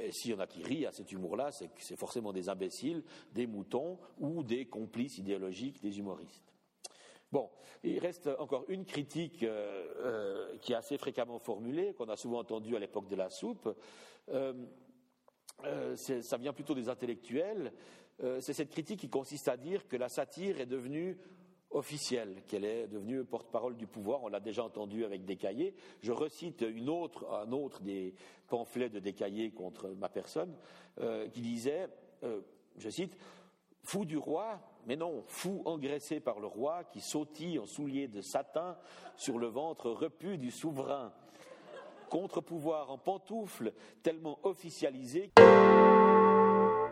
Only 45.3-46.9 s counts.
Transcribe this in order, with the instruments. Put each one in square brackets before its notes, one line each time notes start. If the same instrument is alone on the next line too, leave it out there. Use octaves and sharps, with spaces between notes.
[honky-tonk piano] A#1 C5 [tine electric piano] G3 G4 [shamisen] A#3 [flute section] A4 A5 C#6